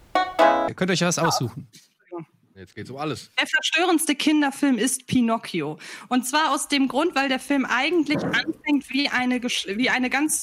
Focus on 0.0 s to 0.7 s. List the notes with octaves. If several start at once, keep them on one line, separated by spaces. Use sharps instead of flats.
F#4
C#3 G#3 B3 E4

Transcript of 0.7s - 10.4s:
Ihr könnt euch was aussuchen. Jetzt geht's um alles. Der verstörendste Kinderfilm ist Pinocchio. Und zwar aus dem Grund, weil der Film eigentlich anfängt wie eine wie eine ganz